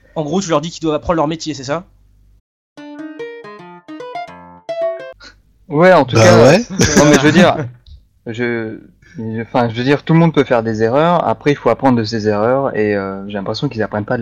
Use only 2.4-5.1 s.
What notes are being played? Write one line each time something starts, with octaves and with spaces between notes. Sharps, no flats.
D4
D#4
A#4
G#3
F3
D#4
B4
F5
F2
E5
F#4
C5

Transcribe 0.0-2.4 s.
En gros, tu leur dis qu'ils doivent apprendre leur métier, c'est ça?